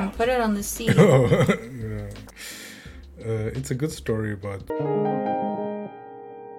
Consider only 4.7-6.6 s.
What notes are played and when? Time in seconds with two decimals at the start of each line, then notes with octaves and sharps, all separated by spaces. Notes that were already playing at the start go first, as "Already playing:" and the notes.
Already playing: D#4 A#4
4.79 D3
4.85 G#4
4.95 G#3
5.05 G5
5.11 C4
5.26 D#4 G5
5.42 G#3
5.58 G#3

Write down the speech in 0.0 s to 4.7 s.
can't. put it on the C. yeah. Uh, it's a good story about